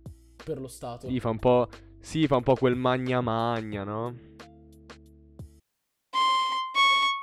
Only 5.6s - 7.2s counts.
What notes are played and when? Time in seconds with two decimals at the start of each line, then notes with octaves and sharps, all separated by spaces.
6.14 C6
6.76 C#6